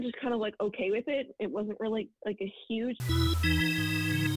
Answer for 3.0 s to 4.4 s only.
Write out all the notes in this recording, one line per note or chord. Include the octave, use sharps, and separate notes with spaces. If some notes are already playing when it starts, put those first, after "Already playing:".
Already playing: B2
E2 E4
E3 D#4
G#2
C#3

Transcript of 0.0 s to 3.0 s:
just kind of like okay with it. It wasn't really like a huge